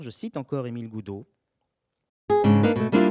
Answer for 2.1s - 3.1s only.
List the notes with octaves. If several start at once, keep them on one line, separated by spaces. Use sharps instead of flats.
G#4
G#2 C#3 D4
A#3 D4 D#4 B4
B2 A3
G3 A#3 D4 E4 F4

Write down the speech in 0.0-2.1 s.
je cite encore Émile Goudot,